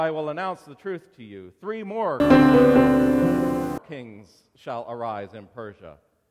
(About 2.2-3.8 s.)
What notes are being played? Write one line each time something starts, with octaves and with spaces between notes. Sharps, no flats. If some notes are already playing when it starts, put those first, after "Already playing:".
Already playing: D2 D4
D3 C4
B3
D2 C4
F3